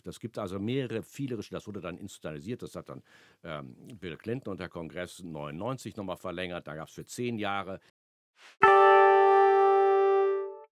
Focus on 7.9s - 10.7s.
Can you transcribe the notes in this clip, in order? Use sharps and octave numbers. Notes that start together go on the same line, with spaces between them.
G4 A4 D5 G5